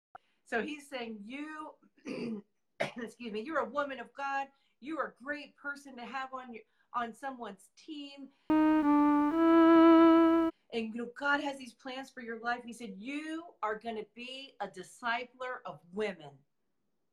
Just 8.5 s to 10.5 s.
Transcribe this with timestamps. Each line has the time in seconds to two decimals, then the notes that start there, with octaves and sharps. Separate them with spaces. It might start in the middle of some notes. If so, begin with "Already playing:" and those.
Already playing: D#4
8.86 D4
9.36 E4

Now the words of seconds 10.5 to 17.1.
And you know god has these plans for your life. He said you are going to be a discipler of women.